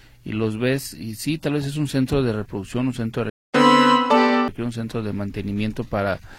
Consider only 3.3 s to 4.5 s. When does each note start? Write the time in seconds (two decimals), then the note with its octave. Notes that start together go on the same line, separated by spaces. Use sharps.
3.54 D3 B3 C4 B5 C6 E6
4.10 B3 G4 A4 D5 A5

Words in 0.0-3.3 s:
y los ves, y sí, tal vez es un centro de reproducción, un centro de